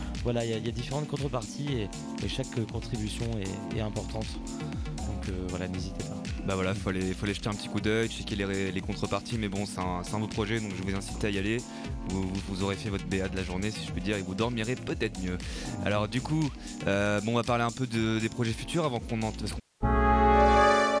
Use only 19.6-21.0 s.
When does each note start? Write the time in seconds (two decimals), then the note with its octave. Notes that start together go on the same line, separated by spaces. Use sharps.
19.83 B1 A2 A3 C#4 F#4 G#4
20.29 D5